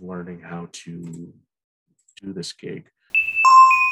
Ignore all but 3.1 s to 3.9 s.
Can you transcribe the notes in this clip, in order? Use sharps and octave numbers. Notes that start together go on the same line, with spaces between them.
E7
C6
D#7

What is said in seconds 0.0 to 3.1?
learning how to do this gig